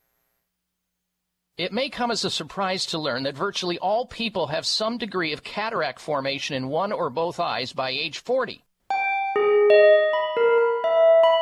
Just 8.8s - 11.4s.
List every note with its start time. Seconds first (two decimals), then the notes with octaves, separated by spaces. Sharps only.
8.90 G5
9.36 G#4
9.70 D#5
10.13 B5
10.37 A#4
10.58 B5
10.84 E5
11.23 B5